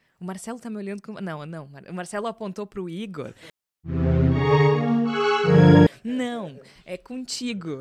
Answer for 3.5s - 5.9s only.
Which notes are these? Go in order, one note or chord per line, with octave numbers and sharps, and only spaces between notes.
E2 C3
D3 G#4 A#5 C#6
A#3
G#4 C#6 E6 F#6
G2 D3 F3 A#4 G#6